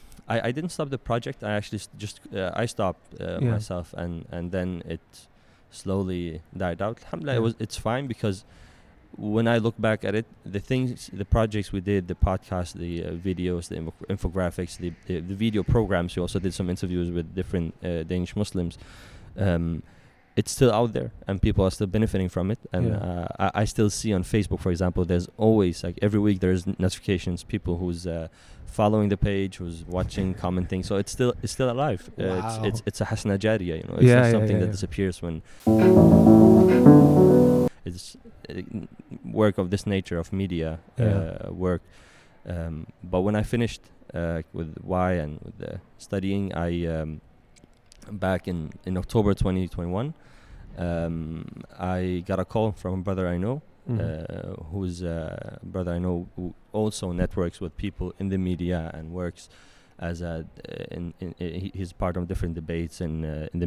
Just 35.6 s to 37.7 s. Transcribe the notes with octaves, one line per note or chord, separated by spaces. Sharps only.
A2
F#3
A1
A1
A2
F#3
F#3
B3
D3
D3
F#3
B3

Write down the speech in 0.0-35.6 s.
I, I didn't stop the project. I actually s- just uh, I stopped uh, Yeah. myself, and and then it slowly died out. Alhamdulillah, Yeah. it was it's fine because when I look back at it, the things, the projects we did, the podcast, the uh, videos, the info- infographics, the, the the video programs. We also did some interviews with different uh, Danish Muslims. Um, it's still out there, and people are still benefiting from it. And Yeah. uh, I, I still see on Facebook, for example, there's always like every week there's notifications, people who's uh, following the page, who's watching, commenting. So it's still it's still alive. Uh, Wow. it's, it's it's a jariya, you know. It's Yeah, not yeah, something that disappears when